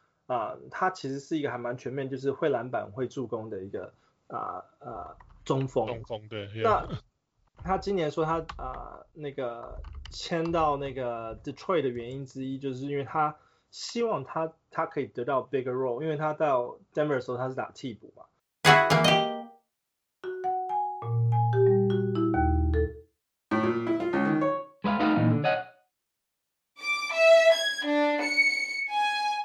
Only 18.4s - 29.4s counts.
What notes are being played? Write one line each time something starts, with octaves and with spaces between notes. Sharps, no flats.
E4 F#4 G#4 B4
E3 A#3
G4 D#5
F#4
F#5
G#5
A#2
G#5
G4
G3
F#4
E4
D#2
A4
A2
A#2
E4
F4
C#2
D#3
C#5
G#3 B4 D#5 F5
A3 D#4 F#4 B4 F5
A#2 E3 D#4
D3
C#5 D#5 F#5
D6
E5
G#6
D4
C#7
G#5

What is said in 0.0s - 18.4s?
啊、呃，他其实是一个还蛮全面，就是会篮板、会助攻的一个啊啊、呃呃、中锋。中锋对。那 他今年说他啊、呃、那个签到那个 Detroit 的原因之一，就是因为他 希望他他可以得到 bigger role，因为他到 Denver 的时候他是打替补嘛。